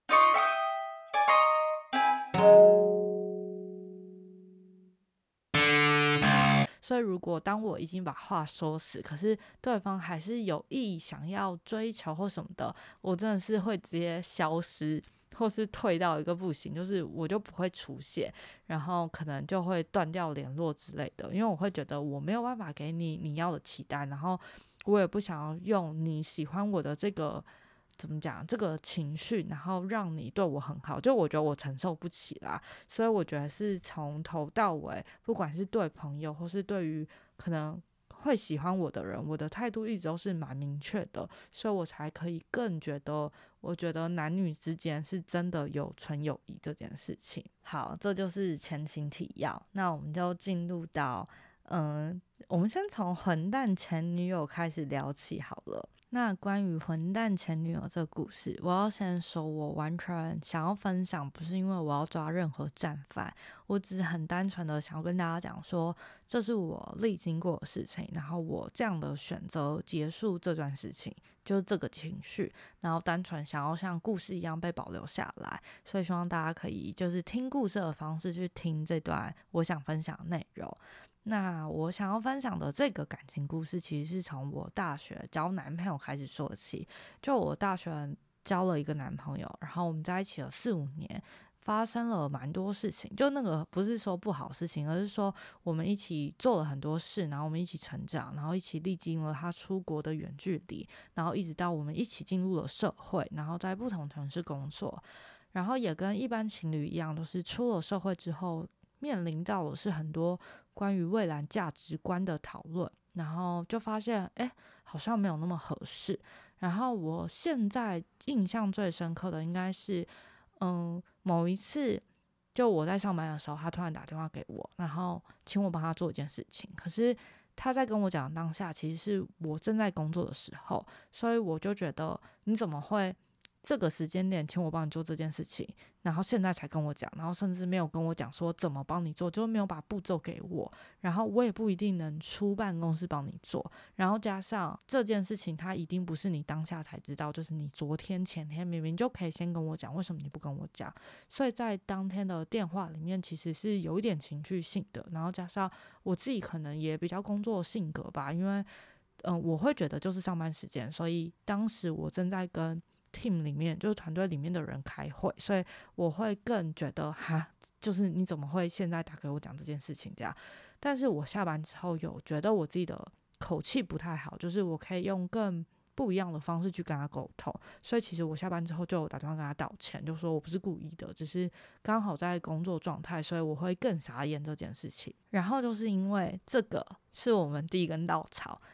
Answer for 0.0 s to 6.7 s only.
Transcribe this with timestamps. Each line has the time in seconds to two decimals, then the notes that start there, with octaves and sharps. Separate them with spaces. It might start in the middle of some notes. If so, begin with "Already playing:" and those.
0.09 D#4 F4 D#5 C#6
0.34 E5 G5 C#6 D#6
1.14 D5 G#5
1.28 D#5 A#5 C6 C#6
1.93 C4 E4 G#5
2.34 F#3 G#3
5.55 D3
6.22 C#2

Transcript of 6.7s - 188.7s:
所以，如果当我已经把话说死，可是对方还是有意想要追求或什么的，我真的是会直接消失，或是退到一个不行，就是我就不会出现，然后可能就会断掉联络之类的。因为我会觉得我没有办法给你你要的期待，然后我也不想要用你喜欢我的这个。怎么讲这个情绪，然后让你对我很好，就我觉得我承受不起啦，所以我觉得是从头到尾，不管是对朋友或是对于可能会喜欢我的人，我的态度一直都是蛮明确的，所以我才可以更觉得，我觉得男女之间是真的有纯友谊这件事情。好，这就是前情提要，那我们就进入到，嗯，我们先从混蛋前女友开始聊起好了。那关于混蛋前女友这个故事，我要先说，我完全想要分享，不是因为我要抓任何战犯，我只是很单纯的想要跟大家讲说，这是我历经过的事情，然后我这样的选择结束这段事情，就是这个情绪，然后单纯想要像故事一样被保留下来，所以希望大家可以就是听故事的方式去听这段我想分享的内容。那我想要分享的这个感情故事，其实是从我大学交男朋友开始说起。就我大学交了一个男朋友，然后我们在一起了四五年，发生了蛮多事情。就那个不是说不好事情，而是说我们一起做了很多事，然后我们一起成长，然后一起历经了他出国的远距离，然后一直到我们一起进入了社会，然后在不同城市工作，然后也跟一般情侣一样，都是出了社会之后。面临到的是很多关于未来价值观的讨论，然后就发现，哎，好像没有那么合适。然后我现在印象最深刻的应该是，嗯，某一次，就我在上班的时候，他突然打电话给我，然后请我帮他做一件事情。可是他在跟我讲当下，其实是我正在工作的时候，所以我就觉得，你怎么会？这个时间点，请我帮你做这件事情，然后现在才跟我讲，然后甚至没有跟我讲说怎么帮你做，就没有把步骤给我，然后我也不一定能出办公室帮你做，然后加上这件事情，它一定不是你当下才知道，就是你昨天前天明明就可以先跟我讲，为什么你不跟我讲？所以在当天的电话里面，其实是有一点情绪性的，然后加上我自己可能也比较工作性格吧，因为嗯，我会觉得就是上班时间，所以当时我正在跟。Team 里面就是团队里面的人开会，所以 我会更觉得哈，就是你怎么会现在打给我讲这件事情这样？但是我下班之后有觉得我自己的口气不太好，就是我可以用更。不一样的方式去跟他沟通，所以其实我下班之后就打电话跟他道歉，就说我不是故意的，只是刚好在工作状态，所以我会更傻眼这件事情。然后就是因为这个是我们第一根稻草，